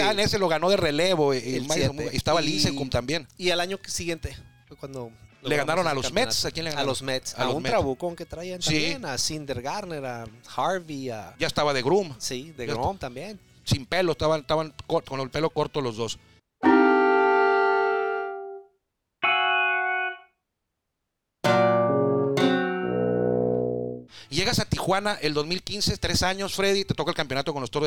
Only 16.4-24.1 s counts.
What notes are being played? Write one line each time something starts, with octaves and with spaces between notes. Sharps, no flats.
C4 D#4 E4 G4 A4 F5
F#4 F5 F#5 G#5 E6
A#2 F#3 D5
C#3
F#3 C4
B1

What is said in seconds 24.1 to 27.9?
Llegas a Tijuana el 2015, tres años, Freddy, te toca el campeonato con los toros